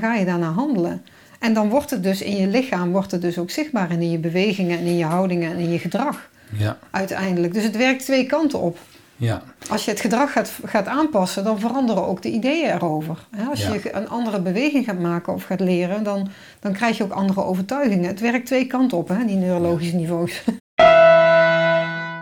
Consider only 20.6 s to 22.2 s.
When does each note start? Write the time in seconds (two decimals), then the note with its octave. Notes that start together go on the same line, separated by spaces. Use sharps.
20.79 E3 B4 E5 F5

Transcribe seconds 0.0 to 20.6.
ga je daarnaar handelen. En dan wordt het dus in je lichaam wordt het dus ook zichtbaar in je bewegingen en in je houdingen en in je gedrag. Ja. Uiteindelijk. Dus het werkt twee kanten op. Ja. Als je het gedrag gaat, gaat aanpassen, dan veranderen ook de ideeën erover. Als ja. je een andere beweging gaat maken of gaat leren, dan, dan krijg je ook andere overtuigingen. Het werkt twee kanten op, hè, die neurologische niveaus.